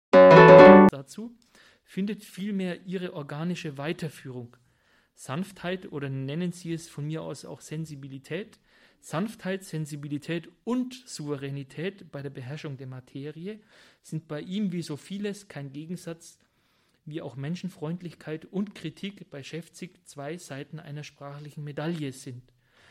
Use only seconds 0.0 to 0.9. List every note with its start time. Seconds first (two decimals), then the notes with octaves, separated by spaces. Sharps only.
0.13 F#2
0.31 E3
0.36 F#4 A4
0.48 F#2
0.58 D4 F#4
0.65 G3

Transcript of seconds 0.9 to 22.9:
dazu, findet vielmehr ihre organische Weiterführung. Sanftheit oder nennen Sie es von mir aus auch Sensibilität, Sanftheit, Sensibilität und Souveränität bei der Beherrschung der Materie sind bei ihm wie so vieles kein Gegensatz, wie auch Menschenfreundlichkeit und Kritik bei Schäfzig zwei Seiten einer sprachlichen Medaille sind.